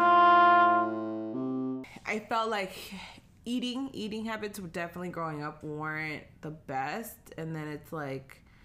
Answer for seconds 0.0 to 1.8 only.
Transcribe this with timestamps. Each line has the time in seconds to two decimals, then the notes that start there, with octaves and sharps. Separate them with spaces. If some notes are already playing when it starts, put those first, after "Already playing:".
Already playing: A2 F4
1.34 C3